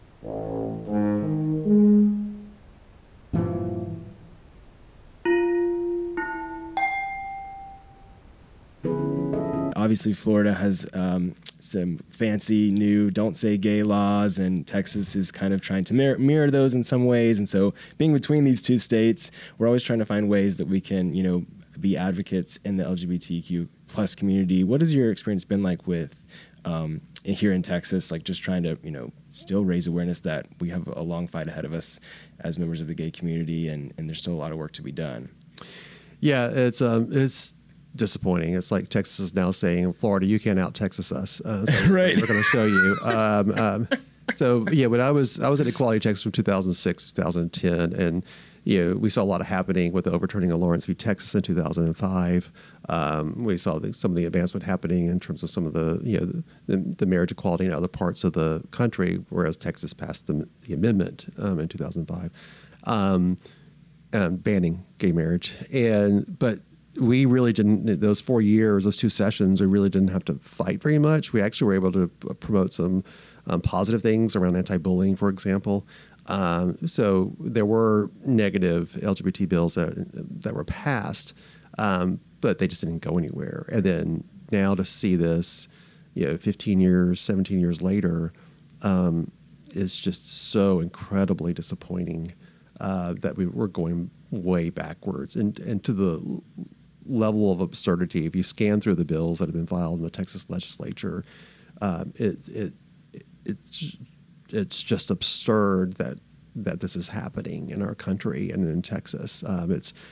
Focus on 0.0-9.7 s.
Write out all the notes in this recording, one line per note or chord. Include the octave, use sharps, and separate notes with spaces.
A1
G#2
D#3
G#3
G2 A#2 E3 F3
F4
E4
G5
D3 F3 B3 E4 G#4 B4
C#4
F3
F#3 D4 A4 D#5 E5
D3 F3 C4 C#4 F4